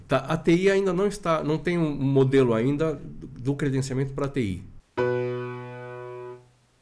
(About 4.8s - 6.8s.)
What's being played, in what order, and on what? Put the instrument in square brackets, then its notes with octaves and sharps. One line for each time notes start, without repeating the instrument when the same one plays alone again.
[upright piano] B2 B4